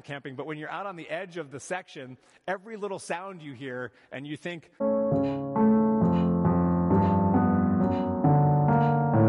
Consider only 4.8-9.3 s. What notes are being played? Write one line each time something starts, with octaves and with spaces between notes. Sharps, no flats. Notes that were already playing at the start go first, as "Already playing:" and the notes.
Already playing: A3 C#4
C#3
A3
F2
F2
G2
B3
F#2
D3
A#3
A2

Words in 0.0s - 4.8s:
camping, but when you're out on the edge of the section, every little sound you hear, and you think